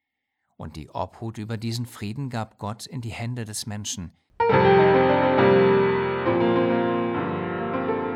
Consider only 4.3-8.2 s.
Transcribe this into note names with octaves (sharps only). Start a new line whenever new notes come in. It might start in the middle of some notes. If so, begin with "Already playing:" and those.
A#4
F2 C3 G3 A4
G4
D#4
C4
D4
C4
F2 C3 G3 A#3
A#2 F3 C4
A#3
C4
A#3
G2 D3 F3
A#3
C4
A4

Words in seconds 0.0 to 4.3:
und die Obhut über diesen Frieden gab Gott in die Hände des Menschen,